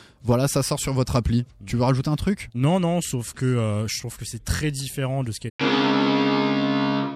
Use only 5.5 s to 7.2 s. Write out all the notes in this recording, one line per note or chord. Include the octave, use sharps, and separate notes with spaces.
C#3 G#3 C4 D4 A#4